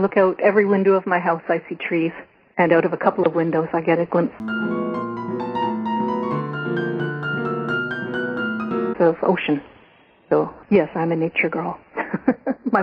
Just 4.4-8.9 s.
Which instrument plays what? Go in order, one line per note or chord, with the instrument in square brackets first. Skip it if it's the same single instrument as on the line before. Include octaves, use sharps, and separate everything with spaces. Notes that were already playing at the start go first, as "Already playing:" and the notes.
Already playing: [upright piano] A2
F6
F3 G#3 B3
C#6
A#2 C6
B5
F#3 B3
A5
A#5
A2 A5
A#5
F#3 B3
B5
C#6
D3 C6
F6
F3 A#3
G6
D3 F#6
F6
F#3 A#3
E6
B2 F6
G6
F#3 B3
F#6
A2 F6
D#6
F#3 A#3 E6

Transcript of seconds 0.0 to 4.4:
look out every window of my house, I see trees, and out of a couple of windows, I get a glimpse